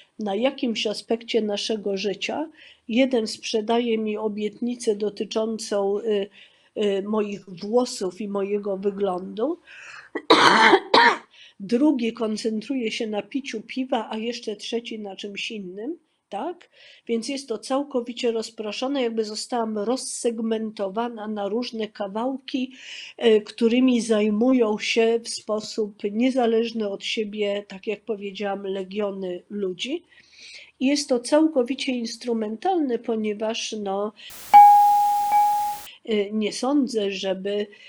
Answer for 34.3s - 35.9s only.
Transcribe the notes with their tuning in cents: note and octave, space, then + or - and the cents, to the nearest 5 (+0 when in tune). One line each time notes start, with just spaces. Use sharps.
G#5 -20
G#5 -5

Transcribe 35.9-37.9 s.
e, nie sądzę, żeby